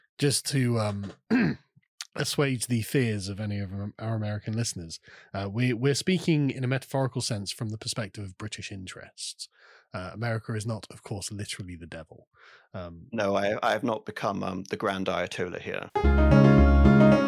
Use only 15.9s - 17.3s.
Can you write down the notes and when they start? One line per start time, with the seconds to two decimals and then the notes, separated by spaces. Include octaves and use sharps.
15.95 G#4
16.03 C#2 F4
16.18 D#4
16.31 C#3 G#3 C#4
16.44 F4
16.58 C#2 F4
16.84 C#3 G#3 F4
17.00 D#4
17.12 C#4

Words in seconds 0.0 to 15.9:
Just to um, assuage the fears of any of our American listeners. Uh, we, we're speaking in a metaphorical sense from the perspective of British interests. Uh, America is not, of course, literally the devil. Um, no, I, I, have not become um, the grand Ayatollah here.